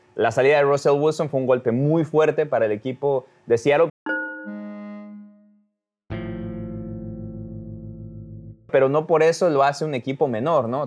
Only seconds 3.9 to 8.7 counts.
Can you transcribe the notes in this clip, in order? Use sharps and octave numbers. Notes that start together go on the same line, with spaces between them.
D#4 C5
G#3
G#1 A2 D3 F3